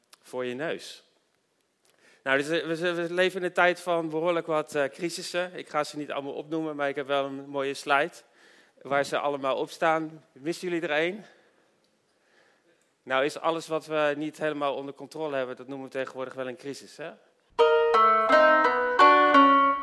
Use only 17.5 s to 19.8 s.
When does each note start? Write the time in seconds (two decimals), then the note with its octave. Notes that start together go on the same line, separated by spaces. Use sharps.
17.59 A#4 D#5
17.94 A3
18.29 C4 D#4
18.64 B3
18.99 D4 F#4
19.34 C#4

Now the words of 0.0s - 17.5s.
voor je neus. Nou, dus we, leven in een tijd van behoorlijk wat uh, crisissen. Ik ga ze niet allemaal opnoemen, maar ik heb wel een mooie slide waar ze allemaal op staan. Missen jullie er één? Nou, is alles wat we niet helemaal onder controle hebben, dat noemen we tegenwoordig wel een crisis. Hè?